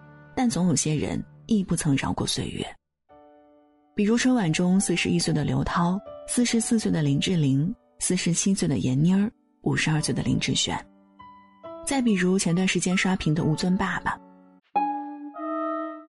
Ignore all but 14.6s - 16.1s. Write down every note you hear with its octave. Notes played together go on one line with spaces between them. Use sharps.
D4 G#5
D#4 D#5 E5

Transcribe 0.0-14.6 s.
但总有些人亦不曾饶过岁月。比如春晚中四十一岁的刘涛，四十四岁的林志玲，四十七岁的闫妮儿。五十二岁的林志炫，再比如前段时间刷屏的吴尊爸爸，